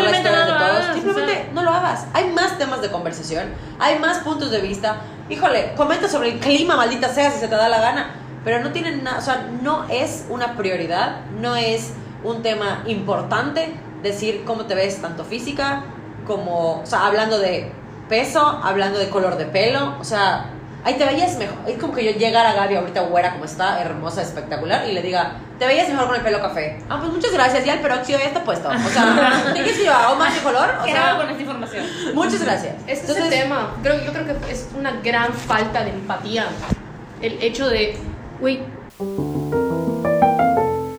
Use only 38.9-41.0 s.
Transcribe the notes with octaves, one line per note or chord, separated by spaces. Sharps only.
G3
D2
D2
F2 A#4
E3
A#3
E3 D5
A#3 G5
F2 F5
F1 A4